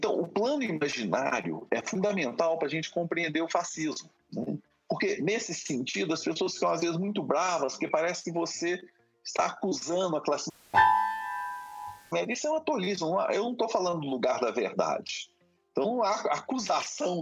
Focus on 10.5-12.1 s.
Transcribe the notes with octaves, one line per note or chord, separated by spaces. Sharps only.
G#5 A5 B5 G6 A6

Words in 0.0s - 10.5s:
então, o plano imaginário é fundamental para a gente compreender o fascismo. Né? Porque, nesse sentido, as pessoas ficam às vezes muito bravas, porque parece que você está acusando a classe